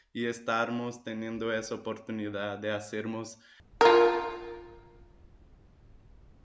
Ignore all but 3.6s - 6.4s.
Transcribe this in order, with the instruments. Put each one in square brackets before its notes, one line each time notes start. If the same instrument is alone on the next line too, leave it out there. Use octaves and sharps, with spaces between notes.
[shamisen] F4 A#4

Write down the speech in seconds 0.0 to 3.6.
y estarmos teniendo esa oportunidad de hacernos